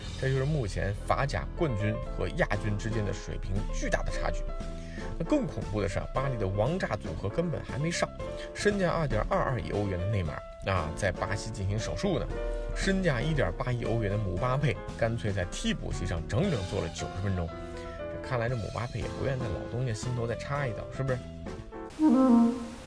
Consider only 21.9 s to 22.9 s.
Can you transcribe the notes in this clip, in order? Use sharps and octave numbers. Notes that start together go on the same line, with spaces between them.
D#4
A#3
C4
A#3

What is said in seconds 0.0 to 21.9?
这就是目前法甲冠军和亚军之间的水平巨大的差距。那更恐怖的是啊，巴黎的王炸组合根本还没上，身价二点二二亿欧元的内马尔啊，在巴西进行手术呢；身价一点八亿欧元的姆巴佩，干脆在替补席上整整坐了九十分钟。这看来这姆巴佩也不愿在老东家心头再插一刀，是不是？